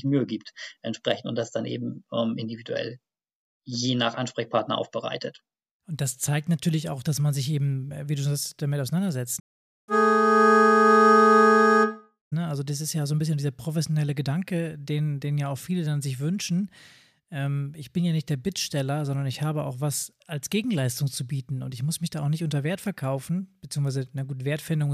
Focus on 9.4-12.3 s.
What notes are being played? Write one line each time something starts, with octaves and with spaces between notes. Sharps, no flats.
A3 G#4